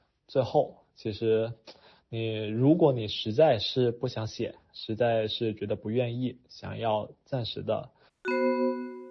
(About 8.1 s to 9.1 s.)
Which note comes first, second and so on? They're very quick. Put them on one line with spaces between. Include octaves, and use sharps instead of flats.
F#4 B3 C5